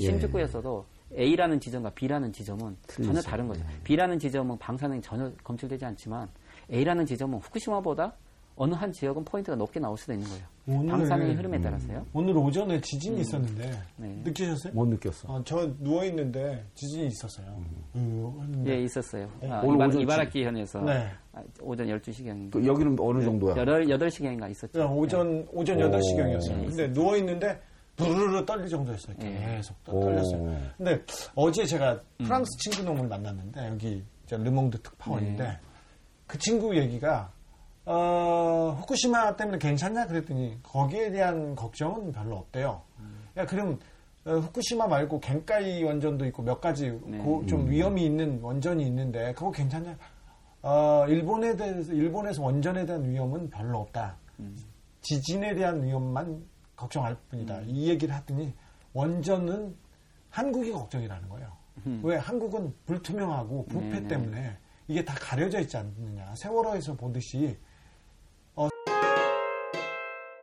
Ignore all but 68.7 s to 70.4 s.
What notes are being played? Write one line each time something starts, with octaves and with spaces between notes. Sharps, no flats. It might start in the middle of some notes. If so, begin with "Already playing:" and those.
Already playing: A#4
G#4 C5
A#4 C#5
C5 E5
C5 E5